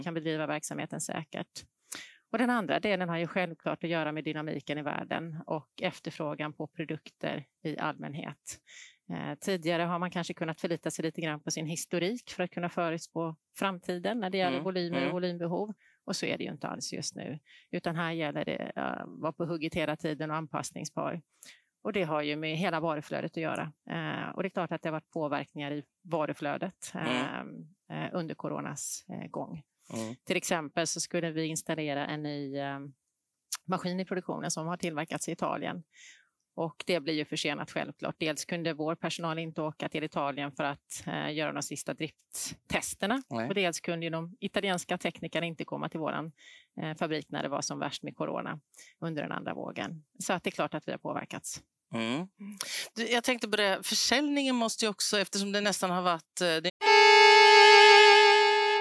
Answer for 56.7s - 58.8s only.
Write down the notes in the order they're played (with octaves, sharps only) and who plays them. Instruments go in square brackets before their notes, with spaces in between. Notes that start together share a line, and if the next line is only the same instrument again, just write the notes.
[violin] G#4 A4